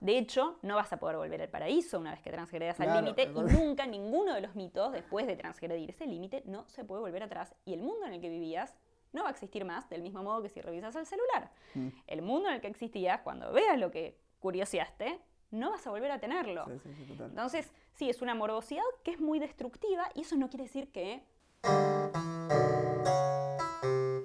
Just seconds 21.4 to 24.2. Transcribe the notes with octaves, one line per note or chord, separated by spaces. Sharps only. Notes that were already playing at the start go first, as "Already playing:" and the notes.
D3 G3 G#3 A#3
E3
B1 F#2 D3
C#3 C#5 F#5
E4
C3